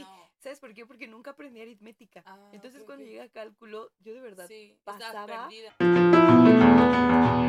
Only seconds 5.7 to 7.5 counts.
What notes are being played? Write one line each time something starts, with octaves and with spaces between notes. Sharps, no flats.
F3
F3
E4
B2
A3
E2
B3
B3
E2
B2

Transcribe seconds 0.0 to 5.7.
no. ¿Sabes por qué? Porque nunca aprendí aritmética. Ah, Entonces cuando ok. llegué a cálculo, yo de verdad Sí, pasaba-